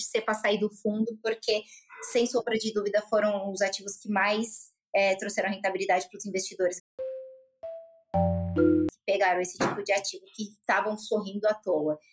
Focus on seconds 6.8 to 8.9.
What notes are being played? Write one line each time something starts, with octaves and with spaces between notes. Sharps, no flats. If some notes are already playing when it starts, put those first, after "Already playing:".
C5
E5
F#2 F3 D5 G5
D#4 F4 B4 F6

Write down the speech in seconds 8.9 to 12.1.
que pegaram esse tipo de ativo que estavam sorrindo à toa.